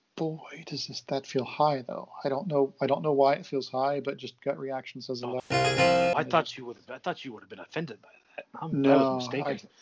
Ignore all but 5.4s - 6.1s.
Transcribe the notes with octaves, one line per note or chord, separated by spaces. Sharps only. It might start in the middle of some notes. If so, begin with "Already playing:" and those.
C2 F4
G#4
C2 F3 F4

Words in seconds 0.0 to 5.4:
boy, does this that feel high though? I don't know. I don't know why it feels high, but just gut reaction says 11.